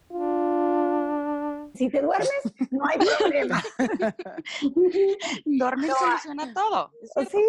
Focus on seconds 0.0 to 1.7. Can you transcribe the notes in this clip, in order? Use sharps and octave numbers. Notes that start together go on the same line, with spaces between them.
D4 F4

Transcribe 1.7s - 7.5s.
si te duermes, no hay problema. Dormir No, soluciona todo. Sí,